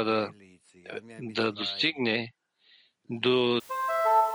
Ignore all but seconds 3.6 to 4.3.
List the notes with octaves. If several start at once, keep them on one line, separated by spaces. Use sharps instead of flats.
C5
E5
A4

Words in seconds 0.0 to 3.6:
да, да достигне до